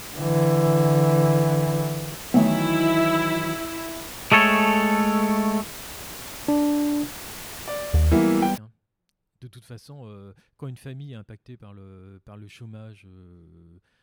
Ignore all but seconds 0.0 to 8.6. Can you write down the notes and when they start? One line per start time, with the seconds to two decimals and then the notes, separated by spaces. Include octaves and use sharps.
0.15 D3 E3
2.34 D#3 E3 F#3 A3 B3 E4
4.32 G#3 A3 A4 C#5
6.48 D4
7.68 D5
7.94 D#2
8.11 E3 F#3 G3 A#3 B3 E4
8.42 G5